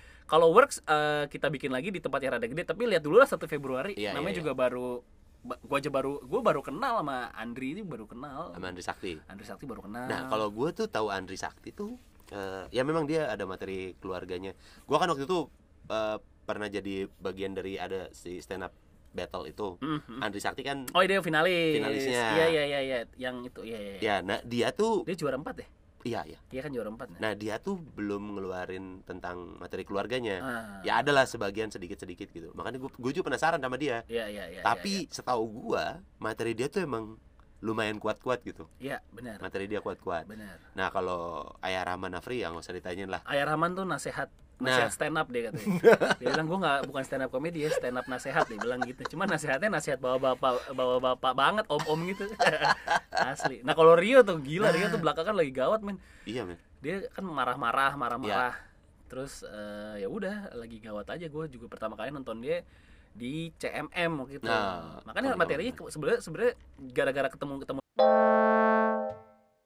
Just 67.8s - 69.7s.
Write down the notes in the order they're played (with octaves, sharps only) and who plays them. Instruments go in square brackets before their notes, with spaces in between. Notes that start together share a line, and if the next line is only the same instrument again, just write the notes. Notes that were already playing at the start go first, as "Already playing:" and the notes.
[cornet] A3 [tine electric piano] C5 D#5 G5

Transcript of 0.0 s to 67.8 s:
kalau works eh, kita bikin lagi di tempat yang rada gede tapi lihat dulu lah 1 Februari Iya, namanya iya, iya. juga baru ba- gua aja baru gua baru kenal sama Andri ini baru kenal sama Andri Sakti. Andri Sakti baru kenal Nah, kalau gue tuh tahu Andri Sakti tuh eh, ya memang dia ada materi keluarganya. Gua kan waktu itu eh, pernah jadi bagian dari ada si stand up battle itu. Mhm. Andri Sakti kan Oh dia finalis. Finalisnya. Iya iya iya iya yang itu iya iya. ya nah dia tuh Dia juara empat ya? Iya iya. Iya kan juara empat. Nah, dia tuh belum ngeluarin tentang materi keluarganya. Ah. Ya adalah sebagian sedikit-sedikit gitu. Makanya gue gue juga penasaran sama dia. Iya iya iya. Tapi setahu gua materi dia tuh emang lumayan kuat-kuat gitu. Iya ya, benar. Materi dia kuat-kuat. Benar. Nah, kalau Ayah Rahman Afri ya nggak usah ditanyain lah. Ayah Rahman tuh nasehat Nah. nasehat stand up dia katanya. Dia bilang gue nggak bukan stand up komedi ya stand up nasehat dia bilang gitu. Cuma nasehatnya nasehat bawa bapak bawa bapak banget om om gitu. Asli. Nah kalau Rio tuh gila Rio tuh belakangan lagi gawat men. Iya, men. Dia kan marah-marah marah-marah. Iya. Terus eh, ya udah lagi gawat aja gue juga pertama kali nonton dia di CMM waktu itu. Nah, Makanya kawan-kawan. materinya ke- sebenarnya sebenarnya gara-gara ketemu ketemu